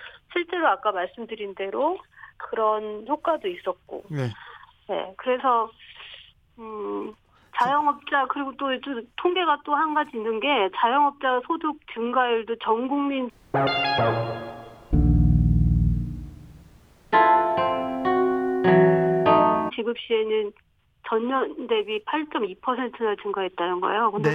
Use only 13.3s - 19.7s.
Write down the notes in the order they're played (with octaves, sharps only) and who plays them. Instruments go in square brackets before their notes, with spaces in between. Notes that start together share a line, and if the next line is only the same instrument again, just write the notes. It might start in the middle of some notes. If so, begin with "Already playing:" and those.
[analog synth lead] C#3
F5
G#5
A#2
[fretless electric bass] A#1 D#2 D3
[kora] E4 F4 A4 B4
C4
F#4
E3 F#3
A3 D#4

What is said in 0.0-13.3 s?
실제로 아까 말씀드린 대로 그런 효과도 있었고. 네. 네. 그래서 음 자영업자 그리고 또, 또 통계가 또 한 가지 있는 게 자영업자 소득 증가율도 전 국민